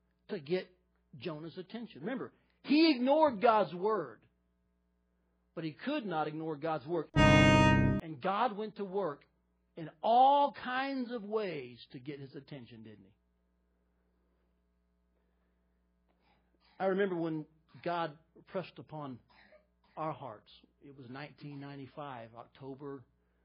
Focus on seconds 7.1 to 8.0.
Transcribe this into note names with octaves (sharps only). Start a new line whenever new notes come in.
G1 C2 D3 D#4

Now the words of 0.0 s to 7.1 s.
to get Jonah's attention. Remember, he ignored God's word, but he could not ignore God's work.